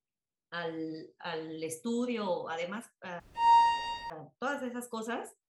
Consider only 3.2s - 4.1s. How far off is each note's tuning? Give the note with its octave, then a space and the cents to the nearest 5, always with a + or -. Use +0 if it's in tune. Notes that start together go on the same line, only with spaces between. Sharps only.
A#5 +0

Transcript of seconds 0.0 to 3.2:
al, al estudio, además,